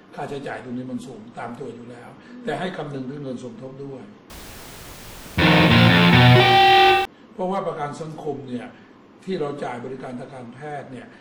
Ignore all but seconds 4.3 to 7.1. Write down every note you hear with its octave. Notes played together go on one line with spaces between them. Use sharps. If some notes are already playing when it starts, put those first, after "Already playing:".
F2 D#3
A#2 F3
F2
B2
F#4 G5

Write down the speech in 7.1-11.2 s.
เพราะว่าประกันสังคมเนี่ยที่เราจ่ายบริการทางการแพทย์เนี่ย